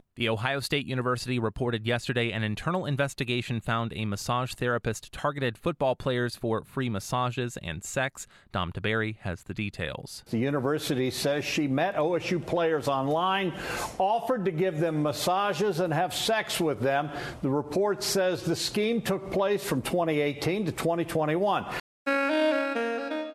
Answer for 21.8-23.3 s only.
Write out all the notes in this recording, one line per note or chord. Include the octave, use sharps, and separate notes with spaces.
C#4
D#4
C#4
A#3
C#4
D#4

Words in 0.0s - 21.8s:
The Ohio State University reported yesterday an internal investigation found a massage therapist targeted football players for free massages and sex. Dom Tiberi has the details. The university says she met OSU players online, offered to give them massages and have sex with them. The report says the scheme took place from 2018 to 2021.